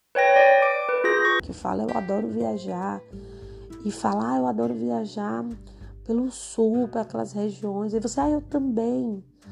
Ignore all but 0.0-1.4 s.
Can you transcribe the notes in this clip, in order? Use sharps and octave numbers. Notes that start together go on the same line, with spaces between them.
B4 C#5 G5 A#6
D5
D6 D7
B4
F4 G#4 G6 A#6
C#6